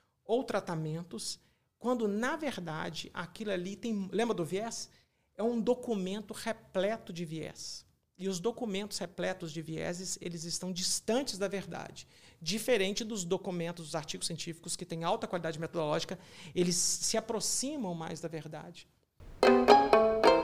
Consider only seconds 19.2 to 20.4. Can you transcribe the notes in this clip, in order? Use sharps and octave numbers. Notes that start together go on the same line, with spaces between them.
B3 G4 C5
C#3 D#4 G#5
A3
E3 A#4 C5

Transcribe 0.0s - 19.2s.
ou tratamentos, quando na verdade aquilo ali tem. Lembra do viés? É um documento repleto de viés. E os documentos repletos de vieses, eles estão distantes da verdade. Diferente dos documentos, dos artigos científicos que têm alta qualidade metodológica, eles se aproximam mais da verdade.